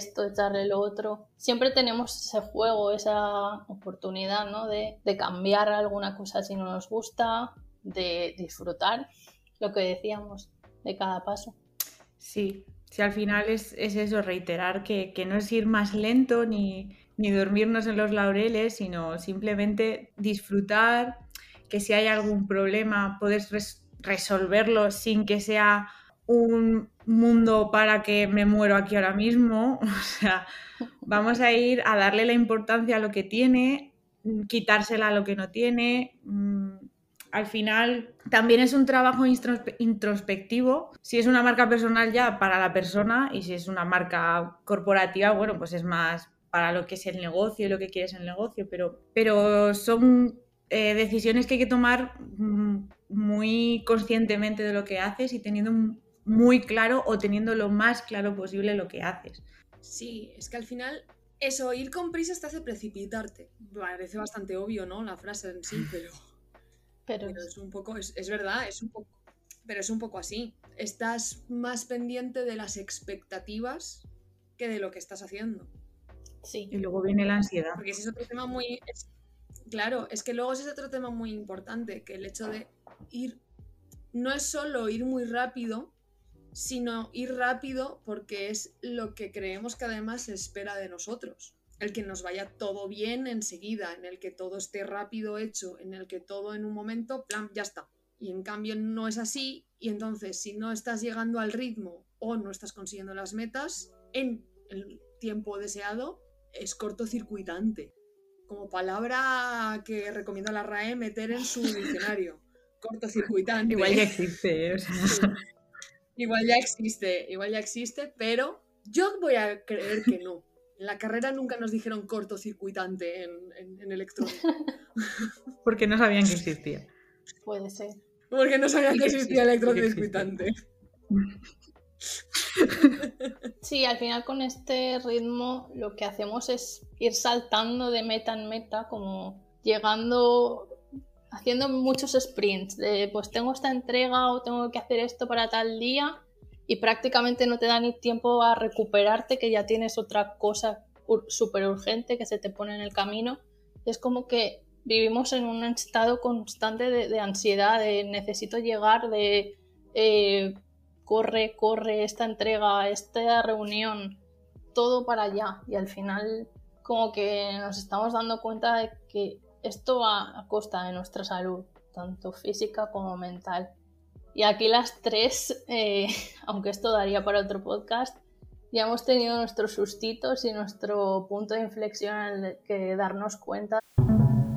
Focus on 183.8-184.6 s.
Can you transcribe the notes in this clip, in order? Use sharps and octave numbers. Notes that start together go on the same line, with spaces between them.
B2
A3
C#3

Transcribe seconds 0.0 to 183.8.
esto, echarle lo otro. Siempre tenemos ese juego, esa oportunidad ¿no? de, cambiar alguna cosa si no nos gusta, de disfrutar lo que decíamos de cada paso. Sí, sí, al final es, es eso, reiterar que, que no es ir más lento ni, ni dormirnos en los laureles, sino simplemente disfrutar, que si hay algún problema puedes resolverlo sin que sea un mundo para que me muero aquí ahora mismo. O sea, vamos a ir a darle la importancia a lo que tiene, quitársela a lo que no tiene. Mm, al final también es un trabajo introspectivo. Si es una marca personal ya para la persona y si es una marca corporativa, bueno, pues es más para lo que es el negocio y lo que quieres en el negocio, pero, pero son eh, decisiones que hay que tomar mm, muy conscientemente de lo que haces y teniendo muy claro o teniendo lo más claro posible lo que haces. Sí, es que al final eso, ir con prisa te hace precipitarte. Parece bastante obvio, ¿no? La frase en sí, pero pero, es un poco, es, verdad, es un poco, pero es un poco así. Estás más pendiente de las expectativas que de lo que estás haciendo. Sí. Y luego viene la ansiedad. Porque ese es otro tema muy. claro, es que luego ese es otro tema muy importante, que el hecho de ir. No es solo ir muy rápido, sino ir rápido porque es lo que creemos que además se espera de nosotros el que nos vaya todo bien enseguida, en el que todo esté rápido hecho, en el que todo en un momento, plan, ya está. Y en cambio no es así y entonces si no estás llegando al ritmo o no estás consiguiendo las metas en el tiempo deseado, es cortocircuitante. Como palabra que recomiendo a la RAE meter en su diccionario. Cortocircuitante. Igual ya existe. ¿eh? Igual ya existe, igual ya existe, pero yo voy a creer que no en la carrera nunca nos dijeron cortocircuitante en, en, electrónica. Porque no sabían que existía. Puede ser. Porque no sabían que existía electrocircuitante. Sí, al final con este ritmo lo que hacemos es ir saltando de meta en meta, como llegando, haciendo muchos sprints, de pues tengo esta entrega o tengo que hacer esto para tal día y prácticamente no te da ni tiempo a recuperarte, que ya tienes otra cosa súper urgente que se te pone en el camino. Es como que vivimos en un estado constante de, ansiedad, de necesito llegar, de eh, corre, corre, esta entrega, esta reunión, todo para allá. Y al final como que nos estamos dando cuenta de que esto va a costa de nuestra salud, tanto física como mental. Y aquí las tres, eh, aunque esto daría para otro podcast, ya hemos tenido nuestros sustitos y nuestro punto de inflexión el que darnos cuenta